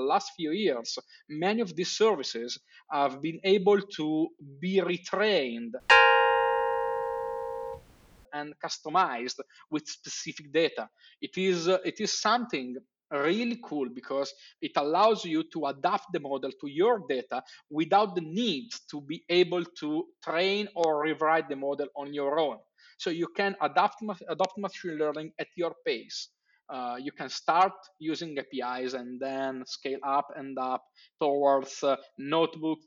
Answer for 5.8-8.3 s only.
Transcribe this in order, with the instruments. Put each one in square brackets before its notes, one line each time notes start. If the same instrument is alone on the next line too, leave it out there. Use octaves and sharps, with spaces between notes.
[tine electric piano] A#4 C5 G#5 A#5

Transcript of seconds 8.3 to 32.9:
and customized with specific data. It is, it is something really cool because it allows you to adapt the model to your data without the need to be able to train or rewrite the model on your own. So you can adapt, adopt machine learning at your pace. Uh, you can start using APIs and then scale up and up towards uh, notebook,